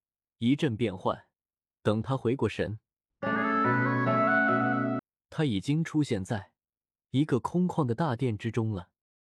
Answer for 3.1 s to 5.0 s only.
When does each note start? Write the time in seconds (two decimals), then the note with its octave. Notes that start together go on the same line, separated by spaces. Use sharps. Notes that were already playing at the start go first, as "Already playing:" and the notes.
3.23 A3 C#4 D4
3.37 G#4
3.43 A4
3.65 B2 B4
3.86 C#5
4.06 A3 C#4 E5
4.28 F#5
4.48 B2 E5
4.61 F#5
4.74 E5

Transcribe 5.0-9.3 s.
他已经出现在一个空旷的大殿之中了。